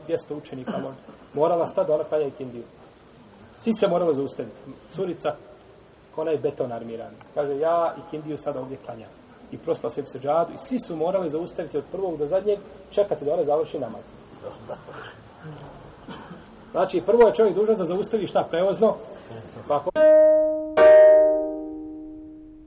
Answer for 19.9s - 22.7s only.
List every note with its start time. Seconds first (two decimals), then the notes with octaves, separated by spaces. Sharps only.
19.96 D#4
20.77 D#4 F#4 G4 A#4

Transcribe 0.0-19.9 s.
200 učenika, morala stati da ona klanja i. Svi se morali zaustaviti. Curica, ona je beton armiran. Kaže, ja i kindiju sada ovdje klanjam. I prosta se seđadu i svi su morali zaustaviti od prvog do zadnjeg, čekati da ona završi namaz. Znači, prvo je čovjek dužan da zaustavi šta prevozno. Pa ako